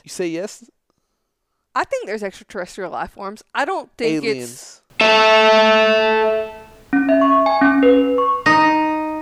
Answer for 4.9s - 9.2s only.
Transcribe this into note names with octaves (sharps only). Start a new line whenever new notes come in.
A4 E5
C#4
E5
C#6
G#5
C#4
B4
C#6
D#4